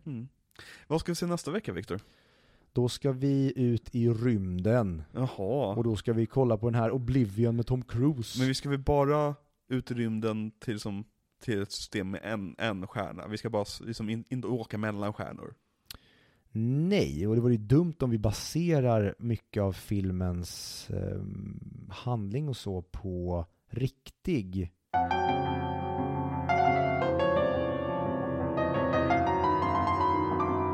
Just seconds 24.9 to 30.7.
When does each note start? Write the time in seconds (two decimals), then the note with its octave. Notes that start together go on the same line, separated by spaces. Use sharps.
24.93 F2 F#5
25.10 F#3 G5
25.28 C#3 G5
25.45 F2
25.62 F2
25.80 F#3
25.98 C#3
26.14 F2
26.32 F2
26.49 F#3 F5
26.58 F#5
26.65 C#3 F5
26.76 E5
26.85 F2
27.01 E2 C5
27.19 F3 C#5
27.36 C3 D5
27.54 E2
27.70 E2
27.88 F3
28.05 C3
28.22 E2
28.40 E2
28.57 F3 D#5
28.74 C3 C#5
28.93 E2 D#5
29.10 F#2 F5
29.26 F#3 A#5
29.44 D#3 B5
29.62 F#2 C6
29.75 C6
29.78 F#2
29.87 C6
29.96 F#3 B5
30.13 D#3
30.31 F#2
30.40 D6
30.48 F#2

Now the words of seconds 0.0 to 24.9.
Mm. Vad ska vi se nästa vecka, Viktor? Då ska vi ut i rymden. Jaha. Och då ska vi kolla på den här Oblivion med Tom Cruise. Men vi ska väl bara ut i rymden till, som, till ett system med en, en stjärna? Vi ska bara liksom in, inte åka mellan stjärnor. Nej, och det vore ju dumt om vi baserar mycket av filmens eh, handling och så på riktig